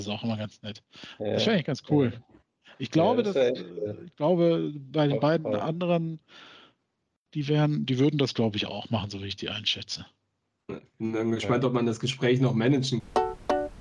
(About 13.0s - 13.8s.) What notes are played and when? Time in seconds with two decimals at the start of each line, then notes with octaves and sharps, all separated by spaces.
13.16 F#4 A4
13.49 D4 F#4